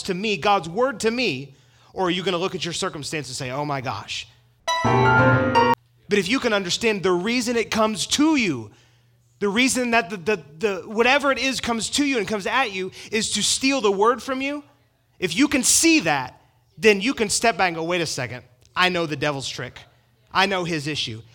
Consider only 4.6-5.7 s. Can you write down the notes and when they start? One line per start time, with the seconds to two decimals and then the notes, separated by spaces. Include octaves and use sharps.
4.68 E5 B5 B6
4.84 B2 A3 A#3 G4
5.01 A4 F6
5.17 G2 C4 C5
5.32 B2
5.55 A#4 B4 A#5 C#6